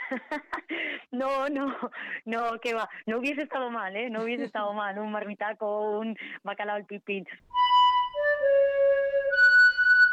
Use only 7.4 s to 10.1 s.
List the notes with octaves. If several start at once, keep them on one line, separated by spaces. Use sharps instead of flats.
B5
D5
C#5
F#6